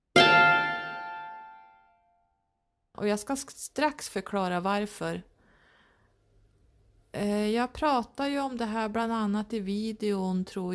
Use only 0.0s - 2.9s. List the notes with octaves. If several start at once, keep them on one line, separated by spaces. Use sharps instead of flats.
F5 G5 A5